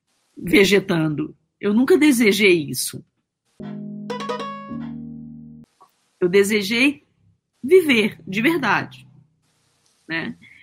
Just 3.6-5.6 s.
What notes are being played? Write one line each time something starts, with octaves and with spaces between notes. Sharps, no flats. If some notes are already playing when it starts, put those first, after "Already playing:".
Already playing: D#3 G#3 B3 F#4
B4
C#5
B4 D#5
C#5
D#2 D#3 A#3 C#4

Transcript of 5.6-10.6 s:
Eu desejei viver de verdade né?